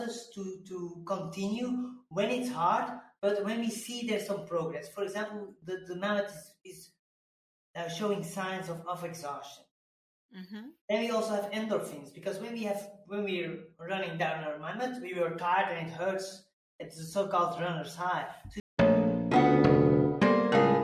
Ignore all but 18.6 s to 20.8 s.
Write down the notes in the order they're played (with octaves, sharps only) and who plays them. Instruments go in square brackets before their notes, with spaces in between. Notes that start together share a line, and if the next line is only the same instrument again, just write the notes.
[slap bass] A#1 [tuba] A3 [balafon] C#5
[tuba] D2 [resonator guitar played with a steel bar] C#3 B3 F#5 [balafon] C#4 F4
[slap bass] F1
[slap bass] G3 [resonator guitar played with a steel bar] A#3 C5 [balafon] B3 A4 D5
[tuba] C#2 [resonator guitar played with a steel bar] A2 G#4 [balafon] A#4 F5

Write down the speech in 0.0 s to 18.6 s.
us to to continue when it's hard, but when we see there's some progress. For example, the the mammoth is, is uh, showing signs of, of exhaustion. Mm-hmm. Then we also have endorphins because when we have when we're running down our mammoth, we were tired and it hurts. It's the so-called runner's high. So